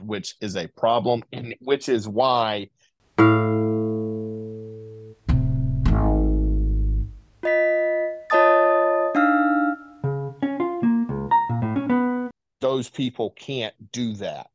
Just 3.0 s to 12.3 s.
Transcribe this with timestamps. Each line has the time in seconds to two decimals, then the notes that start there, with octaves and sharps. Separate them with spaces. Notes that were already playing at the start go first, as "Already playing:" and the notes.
3.18 A2 F5
5.29 D1 C3
5.85 G#1 A3
7.43 F4 D#5 B6
8.30 F4 C#5 D#5 A5 D#6 A6
9.15 D4 D#4 F5 E6 F6
10.04 C#3
10.42 C#4
10.60 F4
10.83 A#3
11.09 C#2
11.31 A#5
11.49 A#2
11.62 A2
11.76 C#4
11.90 B3